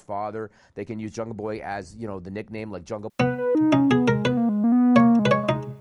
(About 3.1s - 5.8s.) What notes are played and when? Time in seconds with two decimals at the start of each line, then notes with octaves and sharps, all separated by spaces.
3.20 B3 B4
3.38 B4
3.55 D#4
3.72 C#4 D#4
3.90 B3 G#4
4.08 G#3 A#4
4.25 B3 B4
4.37 A#3
4.49 G#3
4.64 A#3
4.72 B3
4.95 A#3 C#5
5.19 G#3
5.25 B4
5.31 C#5
5.43 G#3
5.49 D#4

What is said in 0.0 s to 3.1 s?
father. They can use Jungle Boy as you know the nickname, like Jungle